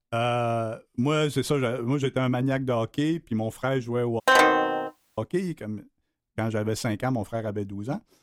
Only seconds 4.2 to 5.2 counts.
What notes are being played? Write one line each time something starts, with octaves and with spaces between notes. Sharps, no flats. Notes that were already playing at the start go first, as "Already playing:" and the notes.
B2 D#3 F#3 C4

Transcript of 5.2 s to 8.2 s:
hockey. Quand j'avais 5 ans, mon frère avait 12 ans.